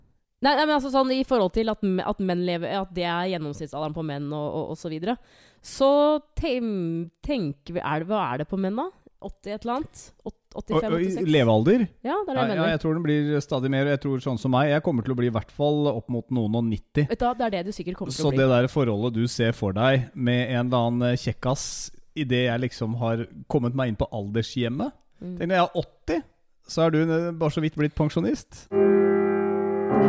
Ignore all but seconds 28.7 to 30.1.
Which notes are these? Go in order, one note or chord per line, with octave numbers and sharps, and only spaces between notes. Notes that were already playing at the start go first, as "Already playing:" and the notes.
Already playing: G#2 F3 G#3 G4
C#3 G#3 G4